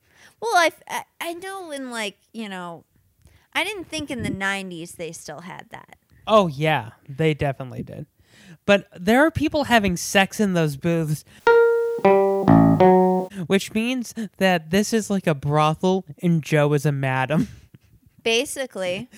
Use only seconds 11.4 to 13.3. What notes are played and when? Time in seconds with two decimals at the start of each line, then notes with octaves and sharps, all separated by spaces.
11.47 A#4
12.05 G3
12.48 A1
12.80 F#3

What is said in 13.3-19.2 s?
which means that this is like a brothel and Joe is a madam. Basically.